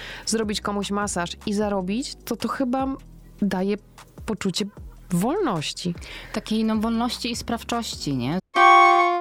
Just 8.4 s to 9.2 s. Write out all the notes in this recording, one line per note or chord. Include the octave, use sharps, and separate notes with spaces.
F4 G4 G5 C#6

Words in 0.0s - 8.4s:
zrobić komuś masaż i zarobić, to to chyba daje poczucie wolności. Takiej no, wolności i sprawczości, nie?